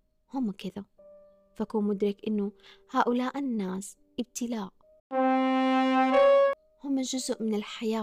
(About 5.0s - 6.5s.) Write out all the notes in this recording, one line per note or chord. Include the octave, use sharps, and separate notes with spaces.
C4
C#5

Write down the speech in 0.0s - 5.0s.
هم كذا. فكون مدرك إنه هؤلاء الناس ابتلاء.